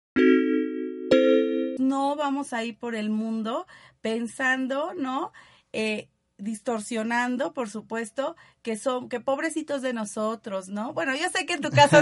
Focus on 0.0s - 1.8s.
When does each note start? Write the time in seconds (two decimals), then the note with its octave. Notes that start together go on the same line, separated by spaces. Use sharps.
0.16 C4 D#4 F#4 A4
1.11 C4 E4 A4 C5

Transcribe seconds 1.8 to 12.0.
no vamos a ir por el mundo pensando, ¿no? Eh, distorsionando, por supuesto, que son, que pobrecitos de nosotros, ¿no? Bueno, yo sé que en tu caso